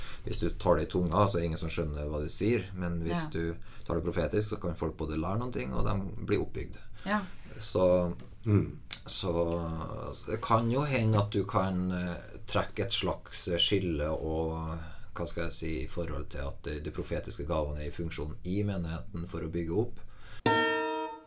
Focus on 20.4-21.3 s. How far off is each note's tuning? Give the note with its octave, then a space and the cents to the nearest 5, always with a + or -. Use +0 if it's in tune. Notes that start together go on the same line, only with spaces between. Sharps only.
D#4 +30 A#4 -40